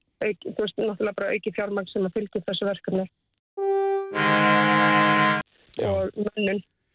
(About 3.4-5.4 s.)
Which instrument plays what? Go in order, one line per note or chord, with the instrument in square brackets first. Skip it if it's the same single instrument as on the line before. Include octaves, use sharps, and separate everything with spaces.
[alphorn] G4
[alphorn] G#2 [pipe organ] D3 D#3 G#3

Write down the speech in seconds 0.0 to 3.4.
auki, þú veist, náttúrulega bara auki fjármang sem að fylgja þessu verkefni